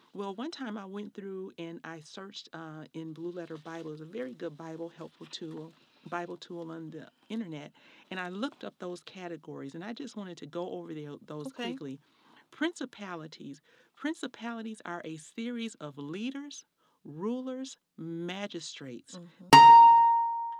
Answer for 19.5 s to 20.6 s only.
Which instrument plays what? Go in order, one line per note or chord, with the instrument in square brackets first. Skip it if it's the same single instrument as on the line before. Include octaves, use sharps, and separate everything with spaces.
[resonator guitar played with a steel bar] A#5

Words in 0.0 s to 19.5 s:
Well, one time I went through and I searched uh, in Blue Letter Bible. It's a very good Bible, helpful tool, Bible tool on the internet. And I looked up those categories and I just wanted to go over there, those Okay. quickly. Principalities. Principalities are a series of leaders, rulers, magistrates Mhm.